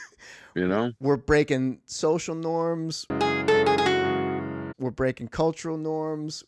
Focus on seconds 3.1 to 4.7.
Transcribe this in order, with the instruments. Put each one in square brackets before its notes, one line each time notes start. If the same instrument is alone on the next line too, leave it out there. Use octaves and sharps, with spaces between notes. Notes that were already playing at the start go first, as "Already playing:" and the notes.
Already playing: [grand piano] F#2 C#3 E3 G#3
[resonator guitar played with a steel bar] G#4
[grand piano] F#2 C#3 E3 G#3 [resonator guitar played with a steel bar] A4
[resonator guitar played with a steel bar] G#4
G#4
F#4
[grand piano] F#2 C#3 E3 G#3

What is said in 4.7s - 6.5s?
We're breaking cultural norms.